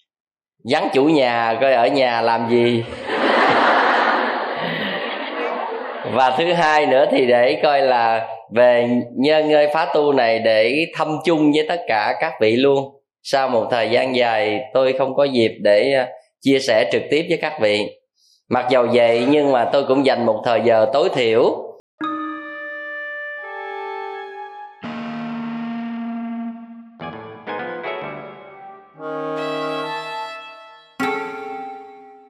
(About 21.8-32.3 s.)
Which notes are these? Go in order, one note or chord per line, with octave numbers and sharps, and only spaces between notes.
D#4 D5 D#6
G4 A4 G#5 A5
A3 A#3 D#5
G#1 E2 D5 G#5
A2
G#3 B3 D#4 A#4 C5 G#5
F3 B3
E4 F#4 G#4 A4 C#5 E5
D2 G3
G4
D#3 C#4
E5
A5
C4 C#4 G#4 A4 G5